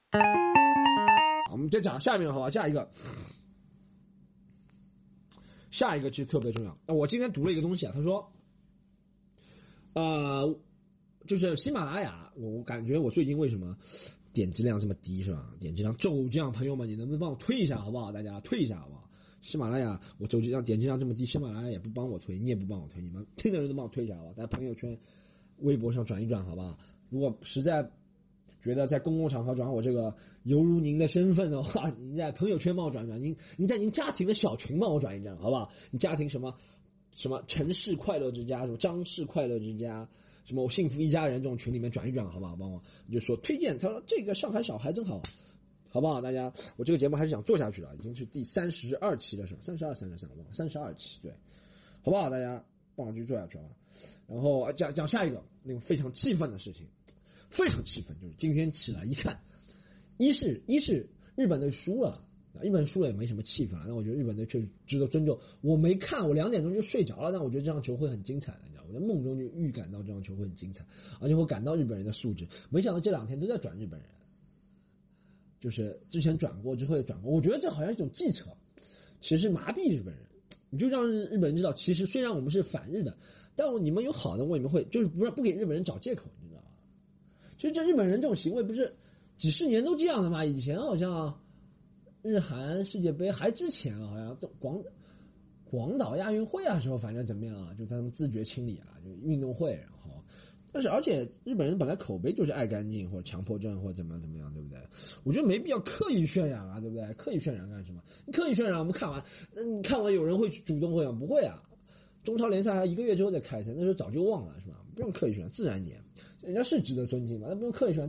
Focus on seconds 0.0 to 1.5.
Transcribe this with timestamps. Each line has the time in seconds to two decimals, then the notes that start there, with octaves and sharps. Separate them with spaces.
0.14 G#3
0.20 A5
0.24 G#5
0.34 F4
0.55 C#4 A5
0.76 C#4
0.86 A#5
0.97 G#3
1.08 A5
1.17 D#4 A#5